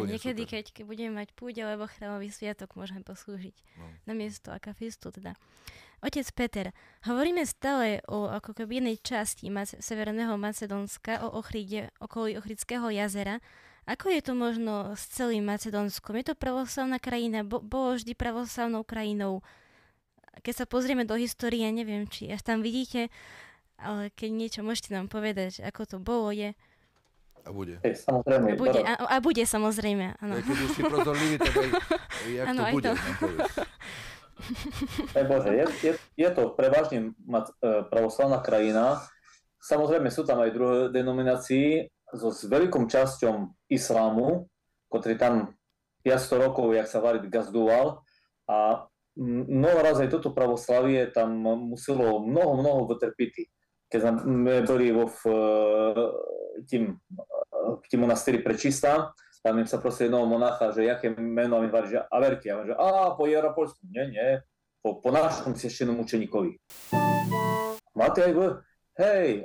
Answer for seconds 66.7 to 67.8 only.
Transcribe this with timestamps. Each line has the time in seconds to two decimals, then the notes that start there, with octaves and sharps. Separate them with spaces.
66.93 A#2 D#3 F#3 D4 A5
67.31 A3 B5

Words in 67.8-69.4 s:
Máte aj? E, hej,